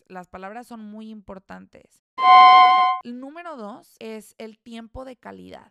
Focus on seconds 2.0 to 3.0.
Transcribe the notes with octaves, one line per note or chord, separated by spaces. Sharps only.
F#5 C6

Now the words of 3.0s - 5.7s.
El número dos es el tiempo de calidad.